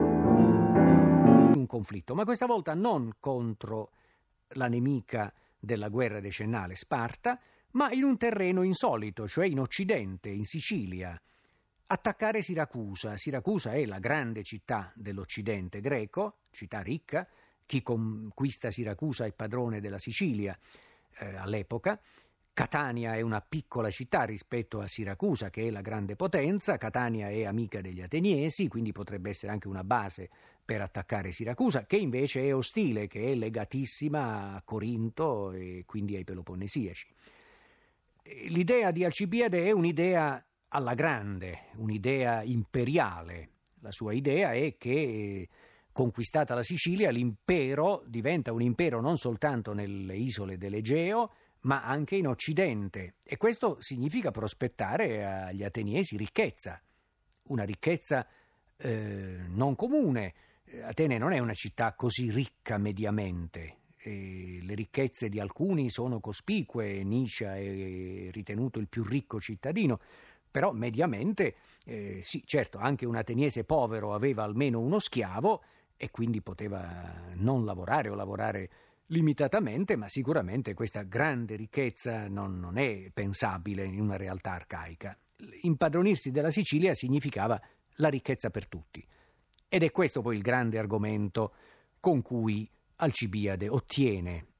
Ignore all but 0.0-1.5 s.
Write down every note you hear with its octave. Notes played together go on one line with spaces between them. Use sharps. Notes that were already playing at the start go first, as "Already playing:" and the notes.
Already playing: E2 E3 A3 D4 G4
A2 F3 A#3
F2 E3 G3 D4
A#2 A3 C#4 G4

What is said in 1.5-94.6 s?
un conflitto, ma questa volta non contro la nemica della guerra decennale Sparta, ma in un terreno insolito, cioè in Occidente, in Sicilia. Attaccare Siracusa. Siracusa è la grande città dell'Occidente greco, città ricca. Chi conquista Siracusa è padrone della Sicilia eh, all'epoca. Catania è una piccola città rispetto a Siracusa, che è la grande potenza. Catania è amica degli ateniesi, quindi potrebbe essere anche una base per attaccare Siracusa, che invece è ostile, che è legatissima a Corinto e quindi ai Peloponnesiaci. L'idea di Alcibiade è un'idea alla grande, un'idea imperiale. La sua idea è che conquistata la Sicilia, l'impero diventa un impero non soltanto nelle isole dell'Egeo, ma anche in Occidente. E questo significa prospettare agli ateniesi ricchezza, una ricchezza eh, non comune, Atene non è una città così ricca mediamente. E le ricchezze di alcuni sono cospicue, Nietzsche è ritenuto il più ricco cittadino, però mediamente, eh, sì, certo, anche un ateniese povero aveva almeno uno schiavo e quindi poteva non lavorare o lavorare limitatamente, ma sicuramente questa grande ricchezza non, non è pensabile in una realtà arcaica. Impadronirsi della Sicilia significava la ricchezza per tutti. Ed è questo poi il grande argomento con cui Alcibiade ottiene